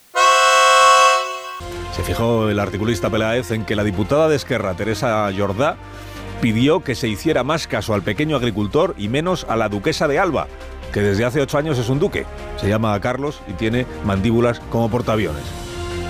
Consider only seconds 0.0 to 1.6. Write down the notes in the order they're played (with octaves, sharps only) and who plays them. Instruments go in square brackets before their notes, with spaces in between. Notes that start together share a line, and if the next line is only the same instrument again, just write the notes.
[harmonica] F#4 C5 E5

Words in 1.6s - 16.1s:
Se fijó el articulista Peláez en que la diputada de Esquerra, Teresa Jordá, pidió que se hiciera más caso al pequeño agricultor y menos a la duquesa de Alba, que desde hace ocho años es un duque. Se llama Carlos y tiene mandíbulas como portaaviones.